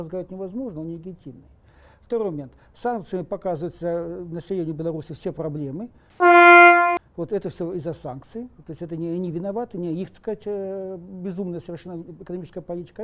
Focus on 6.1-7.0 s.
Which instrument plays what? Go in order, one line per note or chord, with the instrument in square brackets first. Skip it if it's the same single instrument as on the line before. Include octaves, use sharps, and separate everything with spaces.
[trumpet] F4